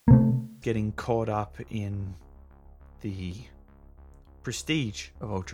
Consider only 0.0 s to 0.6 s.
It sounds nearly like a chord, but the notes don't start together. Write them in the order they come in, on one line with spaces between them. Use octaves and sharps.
A#3 C3 A3